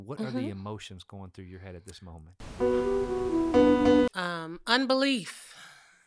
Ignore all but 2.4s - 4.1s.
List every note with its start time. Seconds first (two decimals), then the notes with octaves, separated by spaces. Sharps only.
2.60 B3 F#4
2.83 G4
3.07 F#4
3.31 E4
3.54 B3 D4
3.78 D4
3.85 B3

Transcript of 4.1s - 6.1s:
Um, unbelief.